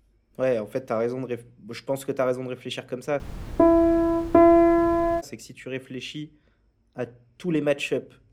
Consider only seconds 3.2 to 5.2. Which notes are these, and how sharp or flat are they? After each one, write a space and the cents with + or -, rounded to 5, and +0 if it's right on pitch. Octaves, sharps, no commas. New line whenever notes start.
E4 +20
E4 +40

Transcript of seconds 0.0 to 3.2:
Ouais, en fait, as raison de je pense que tu as raison de réfléchir comme ça.